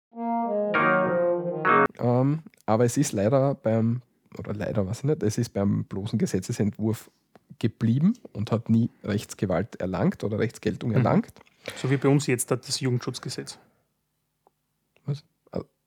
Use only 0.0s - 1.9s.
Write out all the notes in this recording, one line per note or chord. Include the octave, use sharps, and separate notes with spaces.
A#3
G#3
F3
D#3 F#3 A#3 D#4 A#4
F3
D#3
F3
D#3
C#3 F#3 A#3 D#4